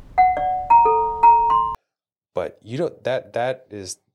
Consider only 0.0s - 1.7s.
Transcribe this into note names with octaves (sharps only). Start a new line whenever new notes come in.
F#5
D5
A#5
A4
A#5
C6